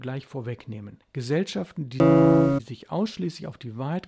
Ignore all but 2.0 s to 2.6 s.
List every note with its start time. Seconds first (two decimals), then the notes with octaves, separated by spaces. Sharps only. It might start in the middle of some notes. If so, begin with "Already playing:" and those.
Already playing: C#3 E3